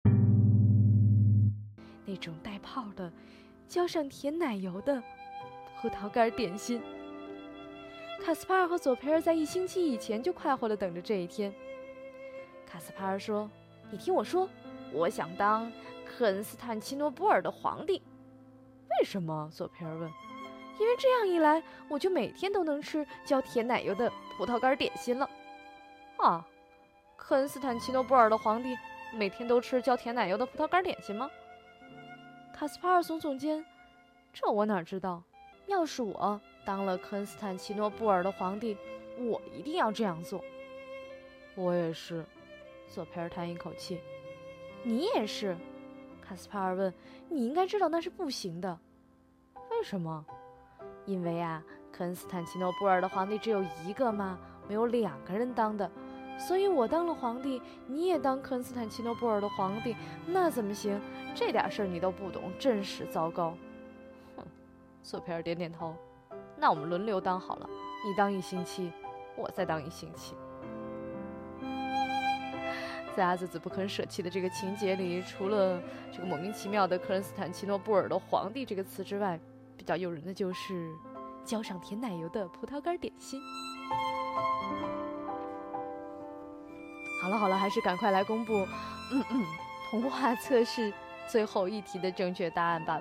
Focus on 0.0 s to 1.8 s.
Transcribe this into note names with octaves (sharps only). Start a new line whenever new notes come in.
G#2 B2 G3